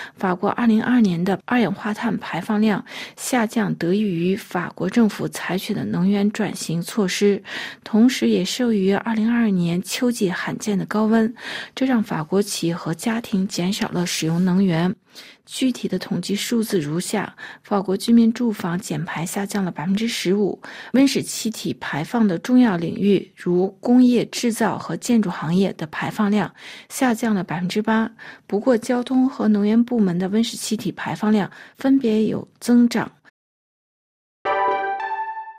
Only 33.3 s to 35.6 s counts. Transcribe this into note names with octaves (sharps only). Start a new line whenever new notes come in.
G4 A4 D5 G5 B5
G4 G5
A5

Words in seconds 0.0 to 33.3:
法国2022年的二氧化碳排放量 下降得益于法国政府采取的能源转型措施，同时也受益于2022年秋季罕见的高温，这让法国企业和家庭减少了使用能源。具体的统计数字如下：法国居民住房减排下降了百分之十五，温室气体排放的重要领域如工业制造和建筑行业的排放量下降了百分之八。不过，交通和能源部门的温室气体排放量分别有增长